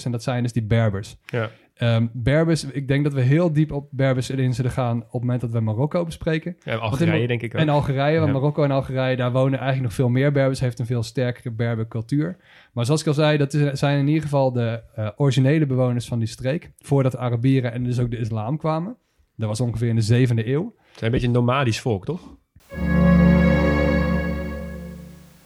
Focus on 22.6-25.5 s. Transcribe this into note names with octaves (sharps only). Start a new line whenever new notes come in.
D2 F3 C#5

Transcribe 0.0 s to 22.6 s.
En dat zijn dus die Berbers. Ja. Berbers, ik denk dat we heel diep op Berbers in zullen gaan op het moment dat we Marokko bespreken. Ja, Algerije in- denk ik ook. En Algerije, want Ja. Marokko en Algerije, daar wonen eigenlijk nog veel meer Berbers. Heeft een veel sterkere Berbercultuur. Maar zoals ik al zei, dat zijn in ieder geval de eh, originele bewoners van die streek. Voordat de Arabieren en dus ook de islam kwamen. Dat was ongeveer in de zevende eeuw. Het is een beetje een nomadisch volk, toch?